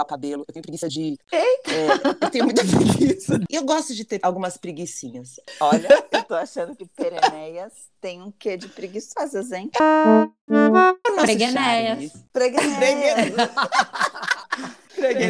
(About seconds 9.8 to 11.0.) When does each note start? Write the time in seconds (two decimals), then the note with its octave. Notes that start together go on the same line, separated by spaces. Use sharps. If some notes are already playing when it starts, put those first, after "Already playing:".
Already playing: D#4
10.05 A3
10.50 A3 D4
10.73 F#4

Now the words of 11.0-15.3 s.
o nosso Pregueneias. charme. Preguiça.